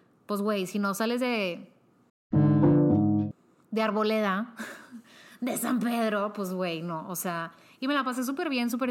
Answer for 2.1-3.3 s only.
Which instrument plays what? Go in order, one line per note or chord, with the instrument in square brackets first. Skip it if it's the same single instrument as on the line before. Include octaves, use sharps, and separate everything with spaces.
[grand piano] G#2 [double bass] D3
[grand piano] F3 B3 D4
G#2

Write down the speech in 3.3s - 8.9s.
de Arboleda, de San Pedro, pues, güey, no, o sea, y me la pasé súper bien, súper